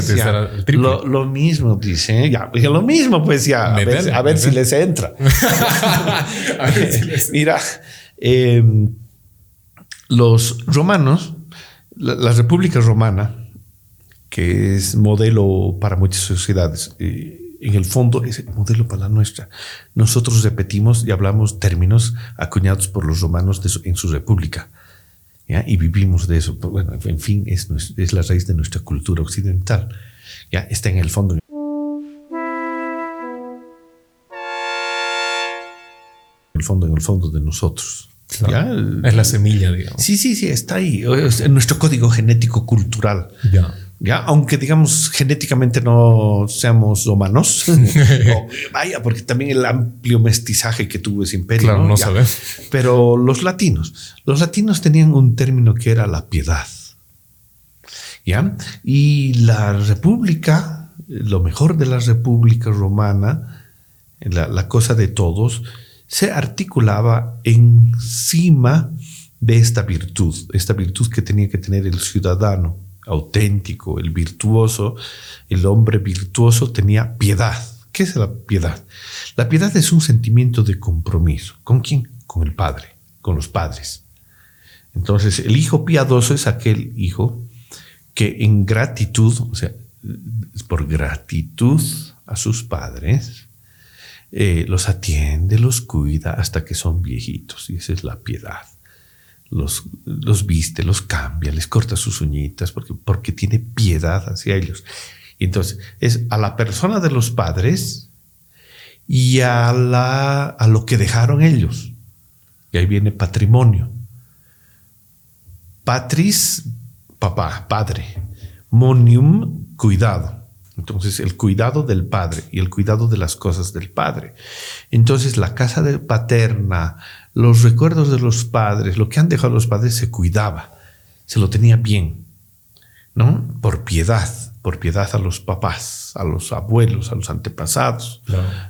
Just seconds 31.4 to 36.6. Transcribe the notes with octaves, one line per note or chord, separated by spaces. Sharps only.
D4
C4 E4
B3
F4 A#4 C#5 A5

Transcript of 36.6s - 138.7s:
el fondo, en el fondo de nosotros. Es la semilla, digamos. Sí, sí, sí, está ahí. Es en nuestro código genético cultural. Ya. ¿Ya? Aunque digamos genéticamente no seamos humanos, vaya, porque también el amplio mestizaje que tuvo ese imperio. Claro, no, sabemos. Pero los latinos, los latinos tenían un término que era la piedad. ¿Ya? Y la república, lo mejor de la república romana, la, la cosa de todos, se articulaba encima de esta virtud, esta virtud que tenía que tener el ciudadano auténtico, el virtuoso, el hombre virtuoso tenía piedad. ¿Qué es la piedad? La piedad es un sentimiento de compromiso. ¿Con quién? Con el Padre, con los padres. Entonces, el hijo piadoso es aquel hijo que en gratitud, o sea, por gratitud a sus padres, eh, los atiende, los cuida hasta que son viejitos. Y esa es la piedad los, los viste, los cambia, les corta sus uñitas porque, porque tiene piedad hacia ellos. Entonces es a la persona de los padres y a, la, a lo que dejaron ellos. Y ahí viene patrimonio. Patris, papá, padre. Monium, cuidado. Entonces, el cuidado del padre y el cuidado de las cosas del padre. Entonces, la casa de paterna, los recuerdos de los padres, lo que han dejado los padres se cuidaba, se lo tenía bien, ¿no? Por piedad, por piedad a los papás, a los abuelos, a los antepasados,